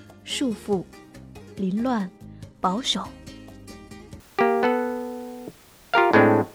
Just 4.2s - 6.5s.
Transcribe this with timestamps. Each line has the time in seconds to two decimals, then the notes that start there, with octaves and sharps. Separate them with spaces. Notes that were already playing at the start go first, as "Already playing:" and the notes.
4.39 A#3 G4
4.63 B3 A4 F#5
5.94 F4 G4 A#4 F5
6.13 A2 G#3 C4 D4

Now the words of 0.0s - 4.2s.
束缚、凌乱、保守。